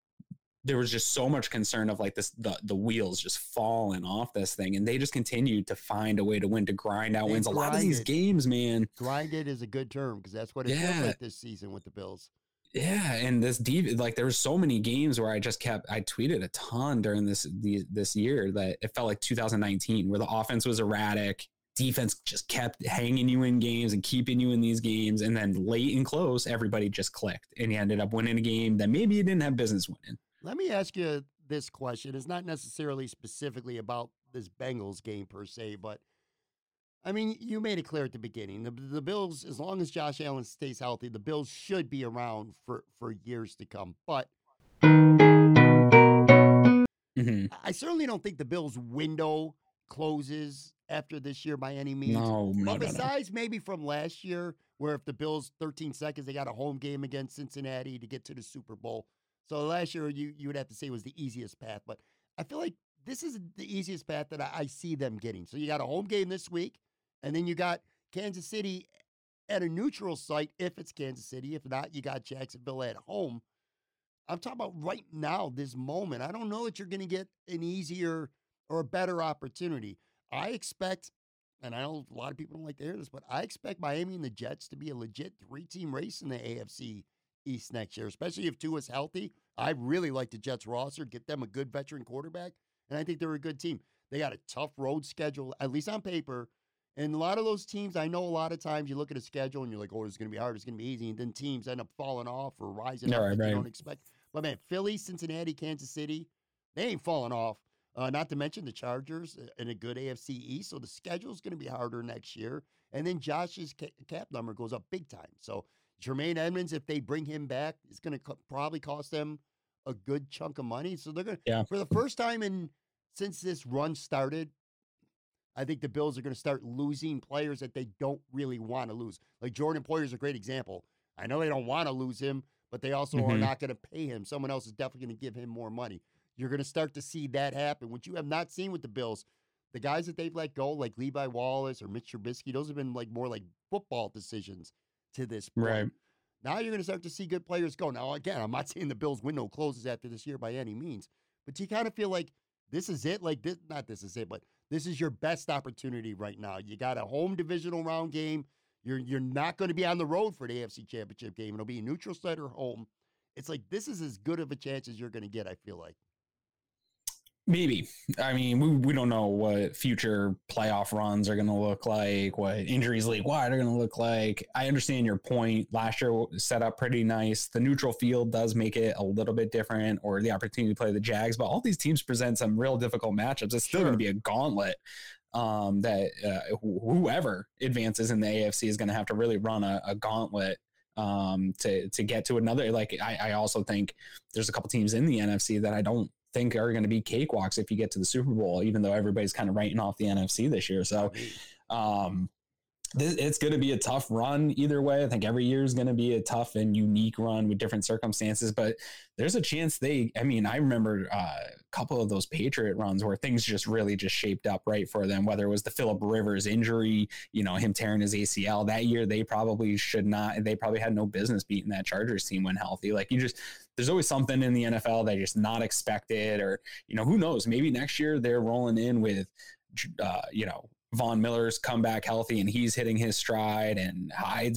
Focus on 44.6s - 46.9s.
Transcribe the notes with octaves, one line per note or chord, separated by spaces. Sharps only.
D#3 B4
D#3 G#4
B2 B4
B2 A#4
B2 C#5
B3